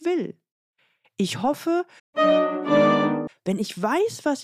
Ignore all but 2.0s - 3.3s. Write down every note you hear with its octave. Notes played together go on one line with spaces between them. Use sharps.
F#3 D4 D#5
D#3 G#3 B3 D4 D5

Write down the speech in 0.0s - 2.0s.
will? Ich hoffe,